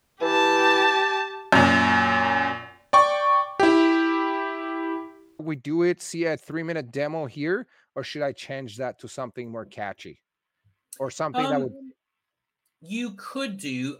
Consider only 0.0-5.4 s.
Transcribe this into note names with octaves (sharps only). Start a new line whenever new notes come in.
E3 G4 A5
F#2 A#2
D5 G5 C#6
E4 G4